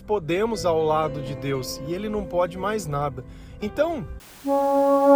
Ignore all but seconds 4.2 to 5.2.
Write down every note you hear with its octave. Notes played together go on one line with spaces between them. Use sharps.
C#4